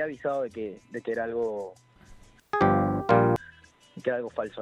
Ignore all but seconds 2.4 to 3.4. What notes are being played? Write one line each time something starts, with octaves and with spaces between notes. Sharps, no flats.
G#4
G1 G2 F3 G4
A#1 A#2 G3 A#3 F4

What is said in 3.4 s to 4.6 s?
que era algo falso,